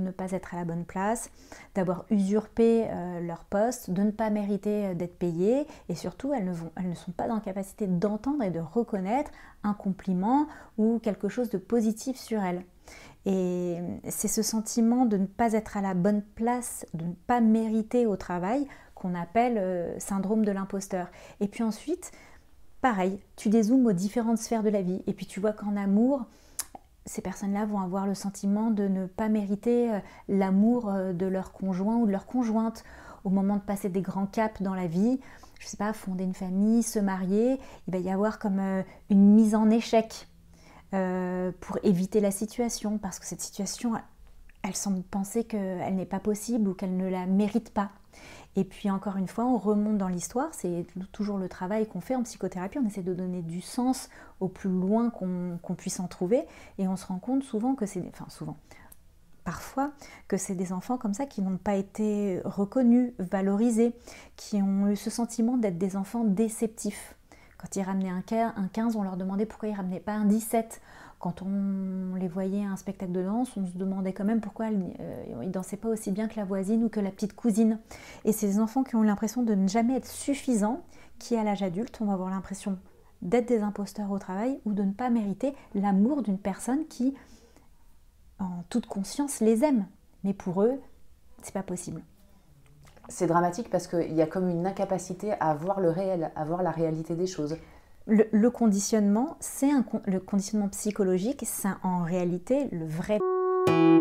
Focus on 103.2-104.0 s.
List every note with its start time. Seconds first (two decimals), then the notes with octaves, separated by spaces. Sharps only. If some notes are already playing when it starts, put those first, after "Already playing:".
Already playing: F#4
103.67 E3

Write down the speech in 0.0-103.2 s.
ne pas être à la bonne place, d'avoir usurpé euh, leur poste, de ne pas mériter euh, d'être payées et surtout elles ne, vont, elles ne sont pas la capacité d'entendre et de reconnaître un compliment ou quelque chose de positif sur elles. Et c'est ce sentiment de ne pas être à la bonne place, de ne pas mériter au travail qu'on appelle euh, syndrome de l'imposteur. Et puis ensuite, pareil, tu dézoomes aux différentes sphères de la vie et puis tu vois qu'en amour, ces personnes-là vont avoir le sentiment de ne pas mériter euh, l'amour euh, de leur conjoint ou de leur conjointe au moment de passer des grands caps dans la vie. Je ne sais pas, fonder une famille, se marier, il va y avoir comme euh, une mise en échec pour éviter la situation, parce que cette situation, elle semble penser qu'elle n'est pas possible ou qu'elle ne la mérite pas. Et puis encore une fois, on remonte dans l'histoire, c'est toujours le travail qu'on fait en psychothérapie, on essaie de donner du sens au plus loin qu'on puisse en trouver, et on se rend compte souvent que c'est... Enfin souvent, parfois que c'est des enfants comme ça qui n'ont pas été reconnus, valorisés, qui ont eu ce sentiment d'être des enfants déceptifs. Quand ils ramenaient un 15, on leur demandait pourquoi ils ramenaient pas un 17 quand on les voyait à un spectacle de danse, on se demandait quand même pourquoi ils ne euh, dansaient pas aussi bien que la voisine ou que la petite cousine. Et ces enfants qui ont l'impression de ne jamais être suffisants, qui à l'âge adulte, on va avoir l'impression d'être des imposteurs au travail ou de ne pas mériter l'amour d'une personne qui, en toute conscience, les aime. Mais pour eux, c'est pas possible. C'est dramatique parce qu'il y a comme une incapacité à voir le réel, à voir la réalité des choses. Le, conditionnement, c'est le conditionnement psychologique, c'est en réalité le vrai